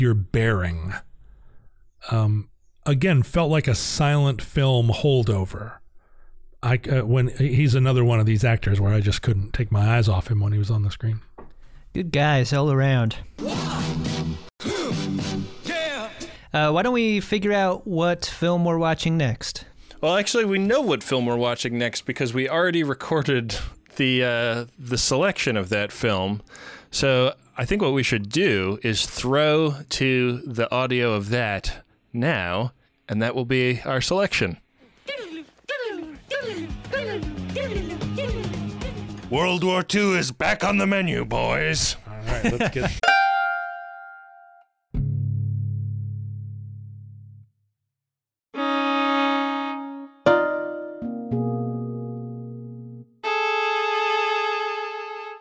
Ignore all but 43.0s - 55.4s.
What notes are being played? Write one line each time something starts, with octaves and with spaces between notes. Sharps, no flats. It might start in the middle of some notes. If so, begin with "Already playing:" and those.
F5 G5
G#2 C#3
C#4 D#4
D#4 F4 D5
A#3 C4
B2 A#3 G#4
G#4 A4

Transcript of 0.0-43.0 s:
your bearing um again felt like a silent film holdover i uh, when he's another one of these actors where i just couldn't take my eyes off him when he was on the screen Good guys all around. Uh, why don't we figure out what film we're watching next? Well, actually, we know what film we're watching next because we already recorded the uh, the selection of that film. So I think what we should do is throw to the audio of that now, and that will be our selection. World War II is back on the menu, boys. All right, let's get